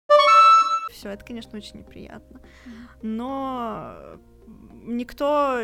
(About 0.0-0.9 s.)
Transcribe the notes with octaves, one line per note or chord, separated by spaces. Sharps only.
D5
C#6
E6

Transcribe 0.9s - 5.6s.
все, это, конечно, очень неприятно. Но никто,